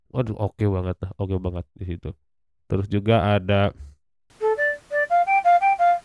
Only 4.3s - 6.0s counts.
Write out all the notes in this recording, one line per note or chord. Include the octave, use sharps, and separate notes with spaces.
A4
D5
D5
F5
G5
F5
G5
F5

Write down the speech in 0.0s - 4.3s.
Waduh, oke banget lah, oke banget di situ. Terus juga ada